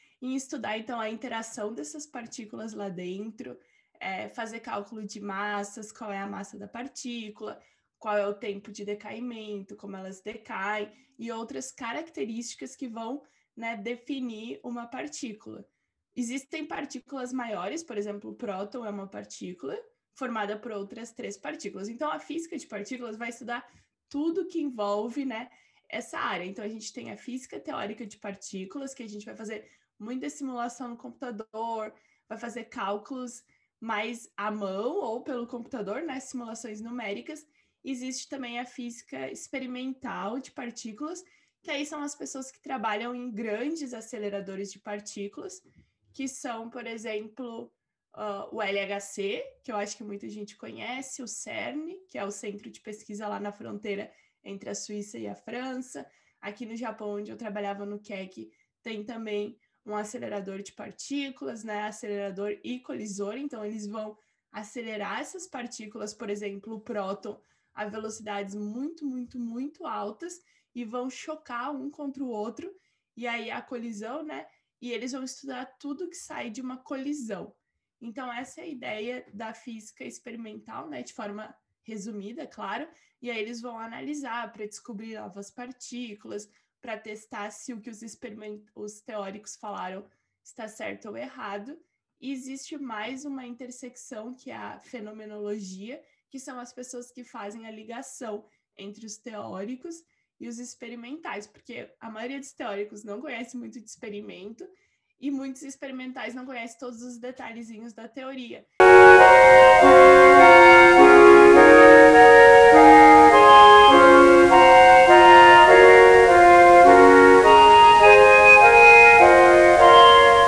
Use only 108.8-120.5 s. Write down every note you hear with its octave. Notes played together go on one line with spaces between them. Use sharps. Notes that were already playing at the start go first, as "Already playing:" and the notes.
Already playing: F#4 A#4 C#5 G#5
C5 D#5 F#5 A#5
C#4 F#4 C5 F5
F4 C5 F#5 A#5
C#4 F4 G#4
D#4 A#4 C#5 F#5
A#4 C#5 F#5
D#4 A#4 F5 G#5
G#4 C#5 G#5 C6
C#4 F4 C5
C5 F#5 A#5
F4 C5 D#5 A#5
F#4 A#4 C#5 F5
F4 C5 F5
C#4 F#4 A#4
G#4 D#5 A#5
G#4 C5 D#5 G#5
A#4 F5 G#5
F4 C5 D#5 F#5
A#4 C#5 F5 C6